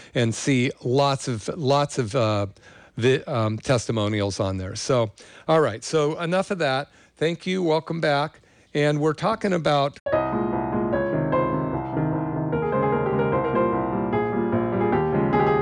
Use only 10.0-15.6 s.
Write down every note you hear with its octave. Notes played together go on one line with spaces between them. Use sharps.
C#5
C2 D#5
A#2 G#3
C2
A#2 G#3
C#2 C#5
C3 D#3
C#2 C5
C3 D#3
C2
C3 D#3
C2
C3 D#3
D#2 A#4
G#4
C#3 G#3 C5
G#4
D#2 A#4
G4
C#3 G#3
A#4
C2 C5
A#4
A#2 G3 C5
C2
A#2 G3
A#1 G#4
A#2 G3
A#1
A#2 G3
G#4
D#2 G4
C#3 F3 G#3
D#2 G#4
G4
G#4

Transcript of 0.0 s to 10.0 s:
and see lots of lots of uh, the um, testimonials on there. So, all right. So enough of that. Thank you. Welcome back. And we're talking about